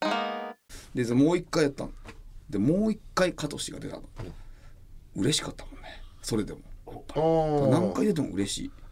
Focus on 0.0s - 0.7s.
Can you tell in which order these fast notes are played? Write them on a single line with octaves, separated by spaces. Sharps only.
D#4 G#3 B3 A#3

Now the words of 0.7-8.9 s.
でそもう一回やったの。でもう一回加藤氏が出たの、嬉しかったもんね。それでも。何回出ても嬉しい。